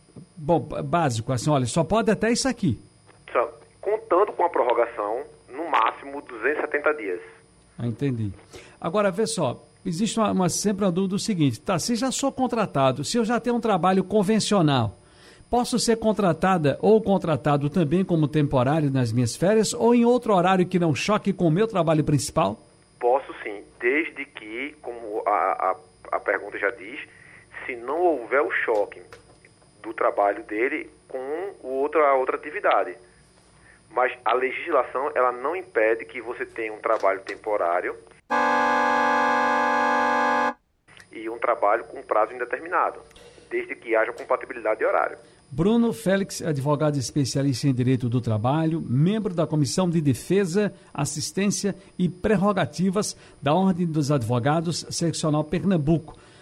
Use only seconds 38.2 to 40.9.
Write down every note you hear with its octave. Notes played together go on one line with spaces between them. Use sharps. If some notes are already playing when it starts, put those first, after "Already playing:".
B3 D4 C5 G#5